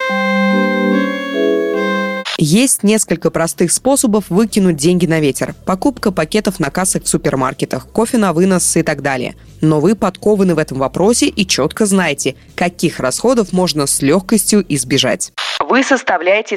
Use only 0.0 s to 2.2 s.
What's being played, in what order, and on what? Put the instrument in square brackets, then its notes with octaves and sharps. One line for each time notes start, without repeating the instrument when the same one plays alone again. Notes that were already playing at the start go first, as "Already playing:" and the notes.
Already playing: [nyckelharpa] C5
[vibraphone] G3
A#3 D4 G4 B4
[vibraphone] C#4 [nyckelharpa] C#5
[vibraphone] E4 G#4 B4 E5
[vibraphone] G3 [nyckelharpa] C5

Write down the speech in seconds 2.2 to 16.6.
Есть несколько простых способов выкинуть деньги на ветер. Покупка пакетов на кассах в супермаркетах, кофе на вынос и так далее. Но вы подкованы в этом вопросе и четко знаете, каких расходов можно с легкостью избежать. Вы составляете